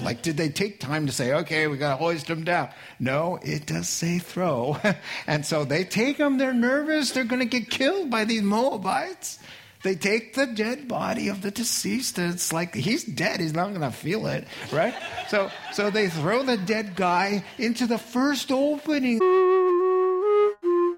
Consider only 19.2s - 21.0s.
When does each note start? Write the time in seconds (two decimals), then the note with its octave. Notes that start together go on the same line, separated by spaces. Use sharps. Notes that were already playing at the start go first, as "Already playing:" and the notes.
Already playing: F#4
19.69 F4
19.80 F#4
20.22 G#4
20.64 F4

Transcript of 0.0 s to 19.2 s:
Like, did they take time to say, okay, we got to hoist him down? No, it does say throw. and so they take him, they're nervous, they're going to get killed by these Moabites. They take the dead body of the deceased. It's like he's dead. He's not going to feel it, right? So, so they throw the dead guy into the first opening.